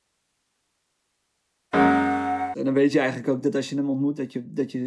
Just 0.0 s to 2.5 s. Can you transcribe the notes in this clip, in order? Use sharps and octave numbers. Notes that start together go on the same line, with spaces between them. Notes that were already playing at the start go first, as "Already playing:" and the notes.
F#2 G#3 A#3 F#5